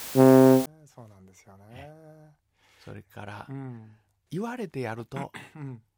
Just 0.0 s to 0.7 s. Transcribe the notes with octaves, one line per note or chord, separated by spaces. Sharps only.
C3